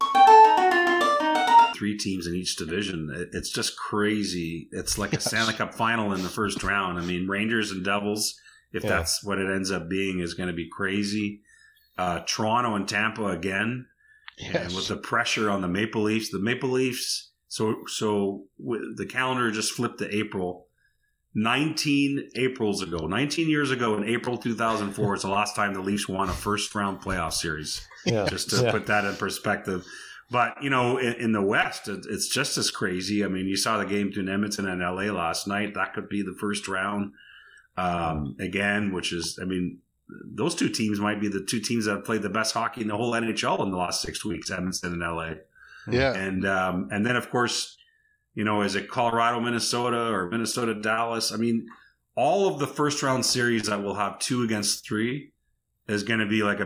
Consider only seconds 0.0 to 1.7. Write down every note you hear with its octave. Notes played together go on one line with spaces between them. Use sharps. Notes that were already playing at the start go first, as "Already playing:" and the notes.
C#6
G5
A4
D#4
F#4
F4
F4
D5
D#4
F#5
A#5
F5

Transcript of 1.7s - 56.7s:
three teams in each division. It, it's just crazy. It's like Yes. a Stanley Cup final in the first round. I mean, Rangers and Devils, if Yeah. that's what it ends up being, is going to be crazy. Uh, Toronto and Tampa again. And with the pressure on the Maple Leafs, the Maple Leafs. So so w- the calendar just flipped to April. 19 Aprils ago, 19 years ago in April 2004 is the last time the Leafs won a first round playoff series. Yeah. Just to yeah. put that in perspective. But, you know, in, in the West, it, it's just as crazy. I mean, you saw the game between Edmonton and LA last night. That could be the first round um, again, which is, I mean, those two teams might be the two teams that have played the best hockey in the whole NHL in the last six weeks, Edmonton and LA. yeah, And um, and then of course, you know, is it Colorado, Minnesota, or Minnesota, Dallas? I mean, all of the first round series that will have two against three is going to be like a